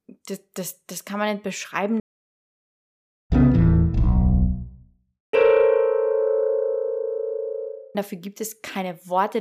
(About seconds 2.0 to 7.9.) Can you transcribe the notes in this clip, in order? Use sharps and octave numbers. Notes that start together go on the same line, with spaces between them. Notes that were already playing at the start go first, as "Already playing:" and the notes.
C2 C#3 G#3 B3
D#1 A2 E3
D1 B1
A4 A#4 C5 C#5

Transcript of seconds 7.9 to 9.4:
Dafür gibt es keine Worte.